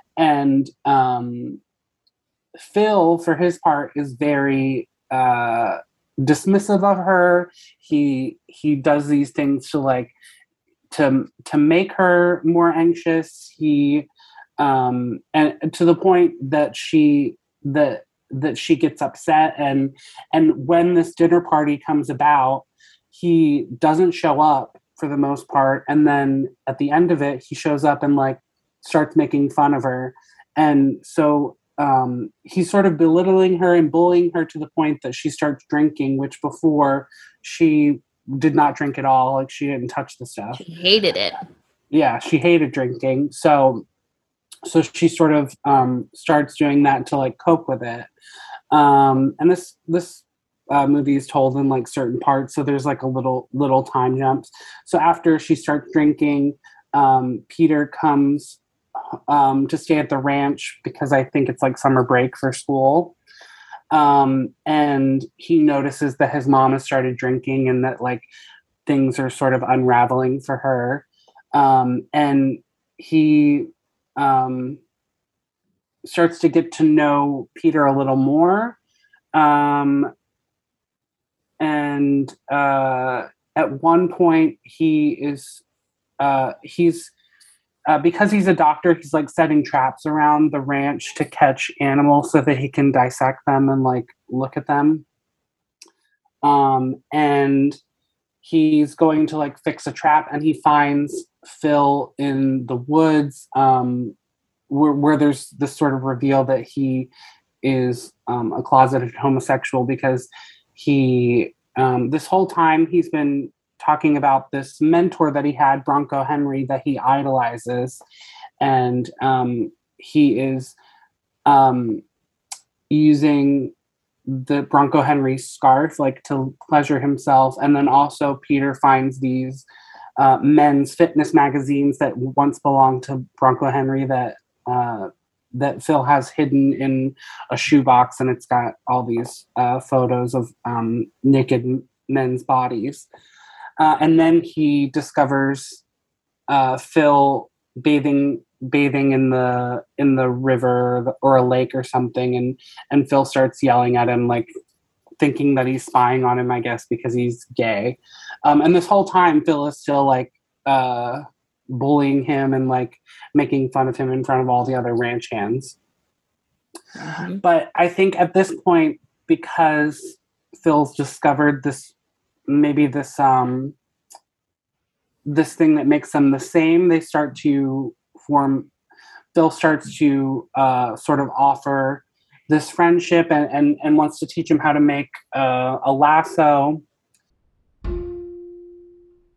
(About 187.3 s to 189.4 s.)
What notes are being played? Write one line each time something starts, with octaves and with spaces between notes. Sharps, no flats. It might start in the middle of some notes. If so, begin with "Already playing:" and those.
F4